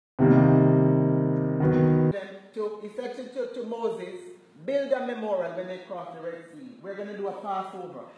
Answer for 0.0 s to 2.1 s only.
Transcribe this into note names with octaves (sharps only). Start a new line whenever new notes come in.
C3 D#3 G3 A#3 D#4
D#3 F#3 B3